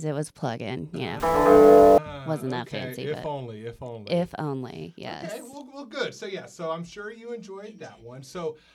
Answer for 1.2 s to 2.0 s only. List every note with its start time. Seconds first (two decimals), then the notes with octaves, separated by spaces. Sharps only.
1.23 E3
1.34 D3
1.46 G2